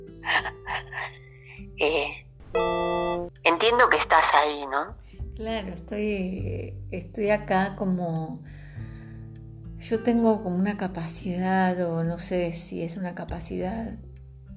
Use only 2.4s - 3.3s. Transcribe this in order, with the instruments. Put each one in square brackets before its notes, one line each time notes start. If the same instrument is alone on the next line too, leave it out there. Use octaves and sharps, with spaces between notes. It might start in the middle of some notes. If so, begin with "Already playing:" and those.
[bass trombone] F3 [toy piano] A#4 [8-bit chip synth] E5 A5 D6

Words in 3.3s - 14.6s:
entiendo que estás ahí, ¿no? Claro, estoy, estoy acá como... Yo tengo como una capacidad, o no sé si es una capacidad,